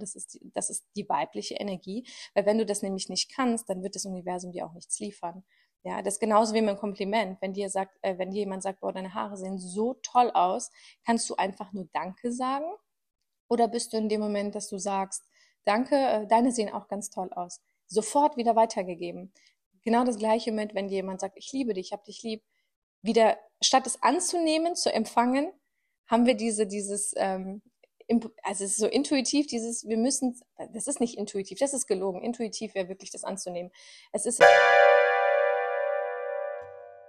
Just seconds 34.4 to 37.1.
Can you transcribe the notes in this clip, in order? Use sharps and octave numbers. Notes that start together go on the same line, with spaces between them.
B4 C#5 D5 F5 G5 G#6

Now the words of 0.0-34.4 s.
Das ist, die, das ist die weibliche Energie. Weil wenn du das nämlich nicht kannst, dann wird das Universum dir auch nichts liefern. Ja, das ist genauso wie mit einem Kompliment. Wenn dir sagt, äh, wenn dir jemand sagt, boah, deine Haare sehen so toll aus, kannst du einfach nur Danke sagen? Oder bist du in dem Moment, dass du sagst, Danke, äh, deine sehen auch ganz toll aus. Sofort wieder weitergegeben. Genau das gleiche mit, wenn dir jemand sagt, ich liebe dich, ich hab dich lieb, wieder statt es anzunehmen, zu empfangen, haben wir diese, dieses, ähm, also es ist so intuitiv, dieses, wir müssen, das ist nicht intuitiv, das ist gelogen. Intuitiv wäre wirklich das anzunehmen. Es ist